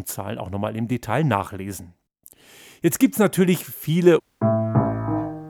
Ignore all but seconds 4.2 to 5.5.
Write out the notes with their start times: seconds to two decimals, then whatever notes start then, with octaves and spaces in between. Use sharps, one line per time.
4.41 A2
4.75 A1
5.08 D#3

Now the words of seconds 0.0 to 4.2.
Zahlen auch nochmal im Detail nachlesen. Jetzt gibt es natürlich viele